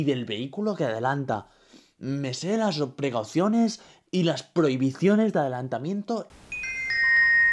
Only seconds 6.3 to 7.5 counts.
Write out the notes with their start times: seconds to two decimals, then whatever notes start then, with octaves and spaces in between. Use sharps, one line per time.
6.52 D#7
6.63 G6 C7
6.90 A#6
7.04 C6
7.17 A#6